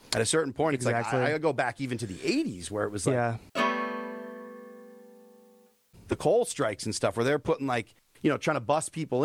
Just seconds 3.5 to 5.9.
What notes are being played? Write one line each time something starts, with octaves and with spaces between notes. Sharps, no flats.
G3 A3 B3 C#5 E5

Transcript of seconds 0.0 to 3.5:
at a certain point it's Exactly. like I, I go back even to the 80s where it was like Yeah.